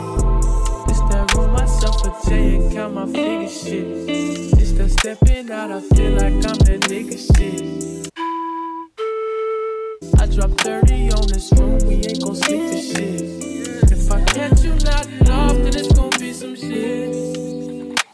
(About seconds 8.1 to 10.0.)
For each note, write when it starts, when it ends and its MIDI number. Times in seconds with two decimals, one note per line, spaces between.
8.17 8.81 64
8.98 9.93 69